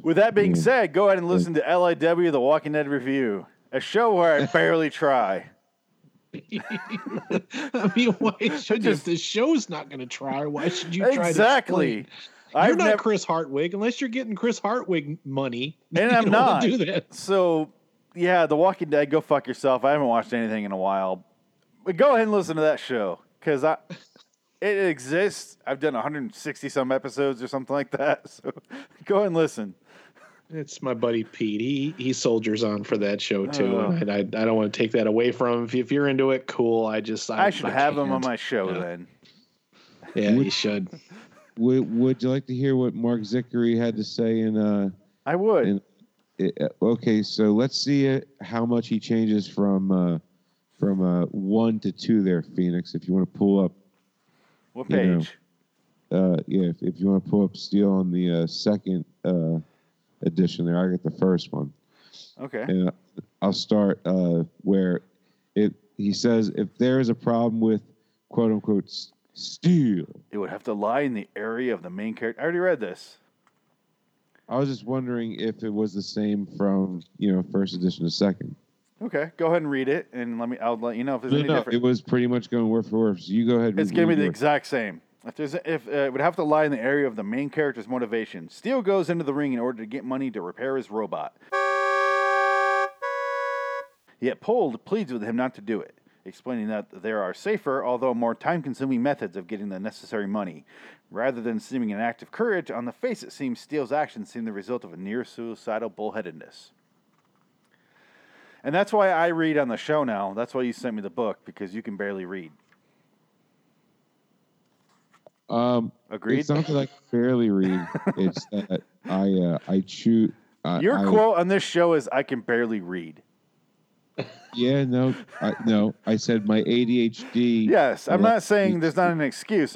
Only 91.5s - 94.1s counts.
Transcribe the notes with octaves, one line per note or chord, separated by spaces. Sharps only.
G4 C#5 G5
B4 C#5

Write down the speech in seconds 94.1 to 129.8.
Yet Pole pleads with him not to do it, explaining that there are safer, although more time-consuming methods of getting the necessary money. Rather than seeming an act of courage, on the face it seems Steel's actions seem the result of a near-suicidal bullheadedness. And that's why I read on the show now. That's why you sent me the book because you can barely read. Um, Agreed? It's not that I can barely read. it's that I uh, I choose. Uh, Your I, quote on this show is "I can barely read." Yeah, no, I, no. I said my ADHD. Yes, I'm not saying there's not an excuse.